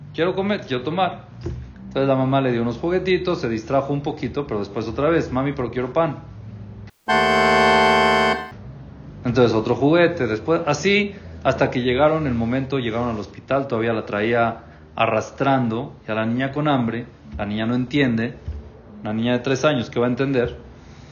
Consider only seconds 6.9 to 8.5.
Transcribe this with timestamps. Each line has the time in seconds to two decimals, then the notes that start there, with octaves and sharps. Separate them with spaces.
7.09 D#2 A3 F#5 A5 C6 G6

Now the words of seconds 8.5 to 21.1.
Entonces otro juguete, después así hasta que llegaron el momento, llegaron al hospital, todavía la traía arrastrando y a la niña con hambre. La niña no entiende, una niña de tres años que va a entender.